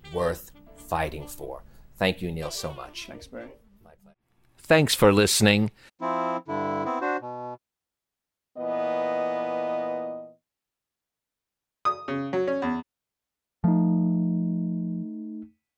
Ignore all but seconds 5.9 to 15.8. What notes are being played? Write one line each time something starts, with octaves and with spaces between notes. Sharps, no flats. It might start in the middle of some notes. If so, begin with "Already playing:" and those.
F3 C4 E4
G2 D3 E4
B3 C4 E4
D4 F#4 C5
B2
A#2 E3 B3 D#5
D#6
C#3
F#3
C#4
E2
F3 A3 D#4